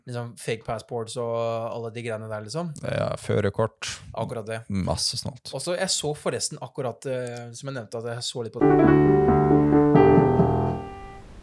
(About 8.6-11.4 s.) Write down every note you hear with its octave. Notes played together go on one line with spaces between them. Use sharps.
D3 G4
F#4
E4
D2 F#4
G3
D2
D3
D3
E1 G4
E1
E1